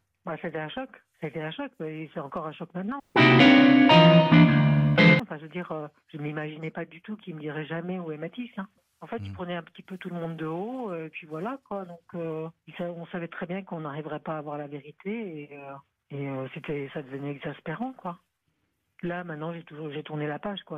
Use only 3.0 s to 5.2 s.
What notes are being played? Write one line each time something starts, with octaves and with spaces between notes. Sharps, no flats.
C3 A#3 D#4 E4 F#4 G4
C4 D4 B4 C#5 F5
E3 F3 D#5 A#5
E3 A#3 D4
D2
D3 E3 F3 G#3 B4 C5